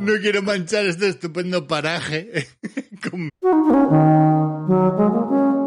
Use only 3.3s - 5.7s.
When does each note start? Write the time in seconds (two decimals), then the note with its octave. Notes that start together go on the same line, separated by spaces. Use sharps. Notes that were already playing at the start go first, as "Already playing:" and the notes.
3.43 F#4
3.53 D#4
3.64 D#4
3.70 A#3
3.74 C#4
3.90 D#3
4.67 F#3
4.97 G#3
5.13 A#3
5.29 C#4